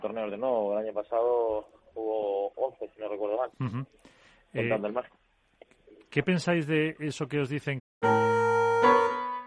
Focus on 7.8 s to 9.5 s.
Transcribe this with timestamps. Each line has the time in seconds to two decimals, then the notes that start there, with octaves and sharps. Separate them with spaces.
8.03 A2 A#4
8.82 B3 B4 C#5